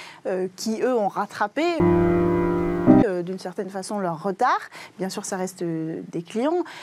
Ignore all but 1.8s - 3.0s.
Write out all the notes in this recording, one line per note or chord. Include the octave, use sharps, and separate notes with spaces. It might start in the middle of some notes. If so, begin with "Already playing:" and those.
Already playing: G2 F3 D#4
C3 G3 D#4